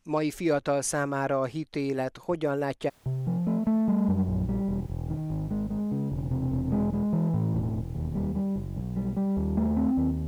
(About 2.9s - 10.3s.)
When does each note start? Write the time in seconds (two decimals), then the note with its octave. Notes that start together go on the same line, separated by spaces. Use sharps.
3.06 C3
3.27 F3
3.47 A3
3.67 A3
3.88 G3
4.08 F#2
4.28 A#1
4.49 G3
4.68 E1
4.90 E1
5.09 D#3
5.30 G#1
5.51 G#3
5.70 G#3
5.91 C#3
6.11 E1
6.31 C3
6.51 E1
6.72 G#3
6.93 G#3
7.13 E3
7.34 A2
7.54 E1
7.73 E1
7.95 D#2
8.15 G3
8.35 G3
8.56 F#1
8.76 B1
8.96 G3
9.17 G3
9.37 D#2
9.57 A3
9.77 C4
9.97 D#2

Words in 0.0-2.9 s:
mai fiatal számára a hitélet? Hogyan látják